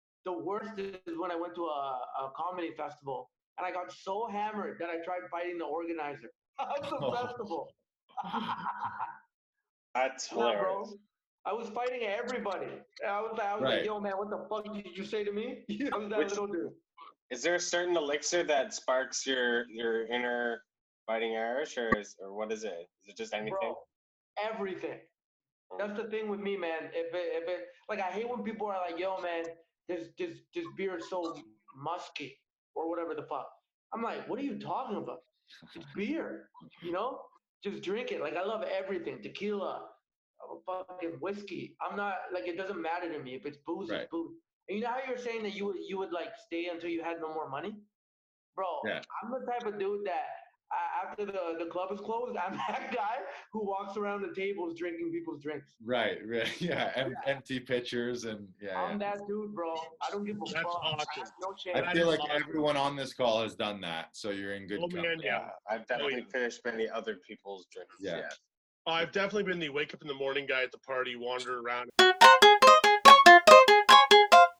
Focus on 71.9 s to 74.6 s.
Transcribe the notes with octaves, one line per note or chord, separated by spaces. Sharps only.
F#4
C5 F#5 A#5
G#4
C5 D#5
G#4
C#5 G#5 C#6
F4
C5 D#5
G#4
C#5 G#5 C6
G#4
C5 F5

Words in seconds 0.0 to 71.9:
the worst is when I went to a, a comedy festival and I got so hammered that I tried fighting the organizer of the Oh. festival. That's Yeah, hilarious. bro. I was fighting everybody. I was like, I was Right. like, yo, man, what the fuck did you say to me? I was that Which- little dude. Is there a certain elixir that sparks your your inner fighting Irish, or is or what is it? Is it just anything? Bro, everything. That's the thing with me, man. If it, if it, like, I hate when people are like, "Yo, man, this this this beer is so musky or whatever the fuck." I'm like, "What are you talking about? It's beer, you know? Just drink it." Like, I love everything, tequila, fucking whiskey. I'm not like it doesn't matter to me if it's booze, Right. it's booze. And you know how you're saying that you would you would like stay until you had no more money, bro? Yeah. I'm the type of dude that uh, after the the club is closed, I'm that guy who walks around the tables drinking people's drinks. Right, right. Yeah, em- empty pitchers and yeah. I'm yeah. that dude, bro. I don't give a That's fuck. I awesome. have no shame. I feel like awesome. everyone on this call has done that, so you're in good Oh, company. man, Yeah, I've definitely yeah. finished many other people's drinks. Yeah. Yeah. I've definitely been the wake up in the morning guy at the party, wander around